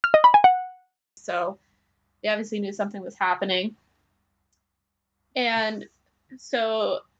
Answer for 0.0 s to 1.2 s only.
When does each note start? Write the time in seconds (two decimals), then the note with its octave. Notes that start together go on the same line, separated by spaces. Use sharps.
0.04 F6
0.14 D#5
0.24 B5
0.34 G#5
0.44 F#5